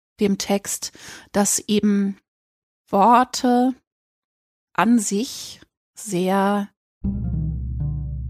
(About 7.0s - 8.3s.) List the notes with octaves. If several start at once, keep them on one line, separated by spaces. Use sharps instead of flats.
C2 A#2 G3
G#3
F3
D#3
D3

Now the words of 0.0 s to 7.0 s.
dem Text, dass eben Worte an sich sehr